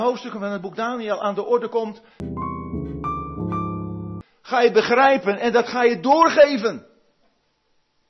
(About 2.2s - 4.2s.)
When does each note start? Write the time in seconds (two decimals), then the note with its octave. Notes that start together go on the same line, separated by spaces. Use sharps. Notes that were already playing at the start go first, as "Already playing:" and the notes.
Already playing: E2 C3 E3 G3
2.37 C6
2.42 C#6
2.73 D2 C#3 E3
3.04 D6
3.36 G#2 F3
3.52 D6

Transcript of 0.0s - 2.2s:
hoofdstukken van het boek Daniel aan de orde komt,